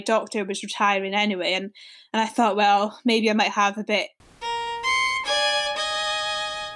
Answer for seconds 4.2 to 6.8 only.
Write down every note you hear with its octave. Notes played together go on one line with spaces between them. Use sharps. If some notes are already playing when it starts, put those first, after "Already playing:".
A#4
C6 C#7
D5 G#5
D#5 G#5